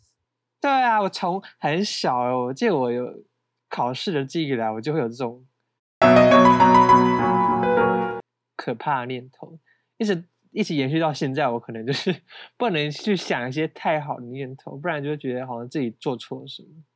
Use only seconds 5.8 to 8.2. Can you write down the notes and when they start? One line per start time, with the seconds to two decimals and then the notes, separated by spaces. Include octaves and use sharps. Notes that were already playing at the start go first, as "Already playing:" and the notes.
6.02 B2 F#3 E5
6.16 D#5
6.31 B2 F#3 C#5
6.45 B5
6.60 B2 F#3 A#5
6.74 B5
6.89 B2 F#3 B5
7.19 A#2 F#3
7.48 A#2 F#3
7.63 B4
7.77 A#2 F#3 A#4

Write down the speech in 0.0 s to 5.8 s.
对啊，我从很小哦，我记得我有考试的记忆来，我就会有这种